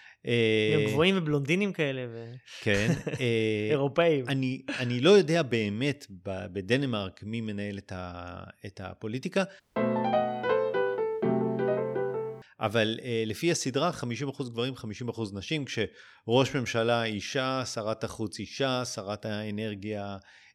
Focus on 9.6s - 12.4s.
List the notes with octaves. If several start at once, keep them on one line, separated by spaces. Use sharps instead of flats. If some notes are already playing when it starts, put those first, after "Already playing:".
B2 A3 C5 E5
A5
G5
D#5 F#5
B4
A4 C5
G4 B4
A4
C3 F#3 A3 G4
A4
G4 B4
D#5
A4 C5
G4 B4
A4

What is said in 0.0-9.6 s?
אה, הם גבוהים ובלונדינים כאלה, כן. אה, ואירופאים. אני, אני לא יודע באמת בדנמרק מי מנהל את, ה, את הפוליטיקה,